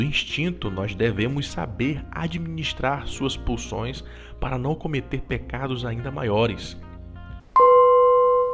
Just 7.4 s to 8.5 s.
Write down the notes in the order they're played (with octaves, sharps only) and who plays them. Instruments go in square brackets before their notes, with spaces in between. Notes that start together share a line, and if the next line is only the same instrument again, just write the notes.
[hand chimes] B4 C6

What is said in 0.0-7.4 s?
instinto, nós devemos saber administrar suas pulsões para não cometer pecados ainda maiores.